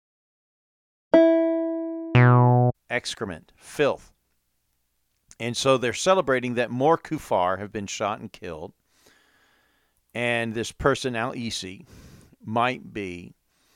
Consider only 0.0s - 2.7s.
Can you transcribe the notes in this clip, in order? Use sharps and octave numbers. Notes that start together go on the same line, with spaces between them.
E4
B2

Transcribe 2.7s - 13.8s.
excrement, filth. And so they're celebrating that more kuffar have been shot and killed. And this person, Al Isi, might be